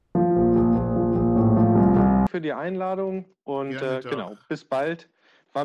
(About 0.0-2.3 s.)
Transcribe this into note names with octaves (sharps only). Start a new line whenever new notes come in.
F3
A#1
A#1
A#1
F3
A#1
A2
F3
C2
C2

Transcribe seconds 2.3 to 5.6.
für die Einladung und äh, genau, bis bald. War